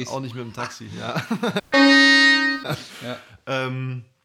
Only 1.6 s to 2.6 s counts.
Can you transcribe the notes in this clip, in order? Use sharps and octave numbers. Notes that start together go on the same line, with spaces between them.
C#4 D#4